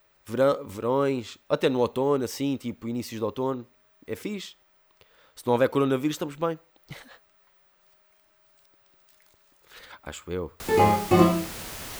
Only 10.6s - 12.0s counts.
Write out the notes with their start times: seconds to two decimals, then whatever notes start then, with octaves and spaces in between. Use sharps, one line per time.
10.68 A4
10.77 G#2 F3 G#4
11.11 G#2 F3 F#4
11.19 E4